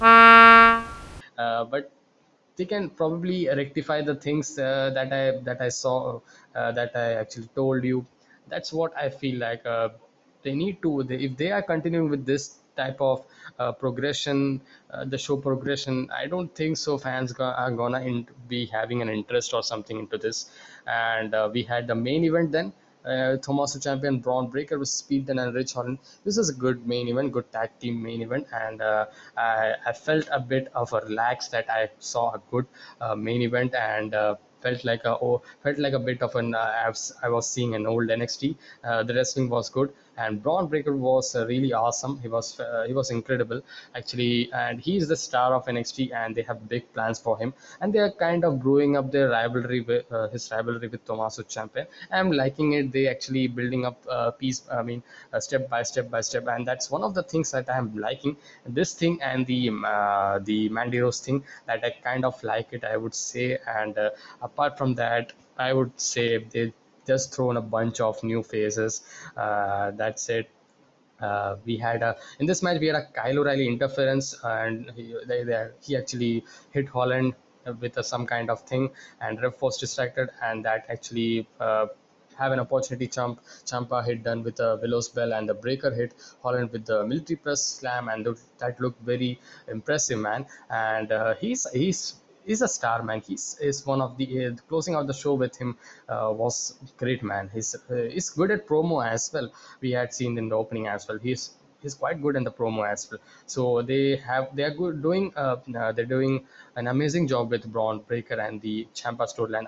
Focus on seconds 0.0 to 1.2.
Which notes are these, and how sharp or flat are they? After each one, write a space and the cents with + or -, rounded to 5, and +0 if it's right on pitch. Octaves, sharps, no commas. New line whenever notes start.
A#3 -30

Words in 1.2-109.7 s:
uh, but they can probably rectify the things uh, that I that I saw uh, that I actually told you. That's what I feel like. Uh, they need to. They, if they are continuing with this type of uh, progression, uh, the show progression, I don't think so. Fans go- are gonna in- be having an interest or something into this. And uh, we had the main event then uh, the Champion, Bron Breakker with Pete Dunne and Ridge Holland. This is a good main event, good tag team main event, and uh, I, I felt a bit of a relax that I saw a good uh, main event and. Uh, felt like a oh, felt like a bit of an uh, I, was, I was seeing an old NXT. Uh, the wrestling was good, and Bron Breakker was uh, really awesome. He was uh, he was incredible actually, and he is the star of NXT, and they have big plans for him, and they are kind of brewing up their rivalry with uh, his rivalry with Tommaso Ciampa. I'm liking it. They actually building up uh, piece. I mean, uh, step by step by step, and that's one of the things that I'm liking. This thing and the uh, the Mandy Rose thing that I kind of like it. I would say, and apart from that, I would say they just thrown a bunch of new faces. Uh, that's it. Uh, we had a in this match we had a Kyle O'Reilly interference and he, they, they, he actually hit Holland with a, some kind of thing and ref was distracted and that actually uh, have an opportunity jump Ciampa hit Dunne with a Willow's Bell and the Breakker hit Holland with the military press slam and that looked very impressive man and uh, he's he's he's a star man. He's is one of the uh, closing out the show with him uh, was great man. He's uh, he's good at promo as well. We had seen in the opening as well. He's he's quite good in the promo as well. So they have they are good doing uh, uh, they're doing an amazing job with Bron Breakker and the Ciampa storyline.